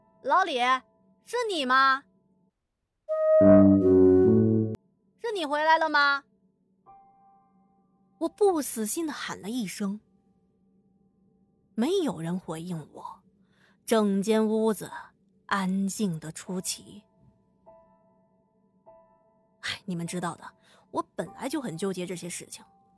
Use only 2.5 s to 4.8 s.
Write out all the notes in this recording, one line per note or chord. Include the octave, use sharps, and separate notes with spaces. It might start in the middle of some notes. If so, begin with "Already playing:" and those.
D#5
G2
F#2 F#4
A2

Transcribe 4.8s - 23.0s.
是你回来了吗？我不死心的喊了一声，没有人回应我，整间屋子安静的出奇。哎，你们知道的，我本来就很纠结这些事情，